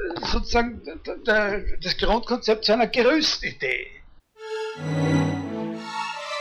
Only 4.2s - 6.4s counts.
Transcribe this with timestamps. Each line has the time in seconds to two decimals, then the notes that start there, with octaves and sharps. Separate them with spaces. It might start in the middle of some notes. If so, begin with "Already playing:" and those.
4.34 A4 F6 G#6
4.71 G2 D#3 B3 C#4 B6
5.38 E3 A3
5.70 A5 A#5 C#6 E6 F6
6.09 D5 D#5 C6 D6 E6 B6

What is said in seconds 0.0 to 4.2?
sozusagen das Grundkonzept seiner Gerüstidee.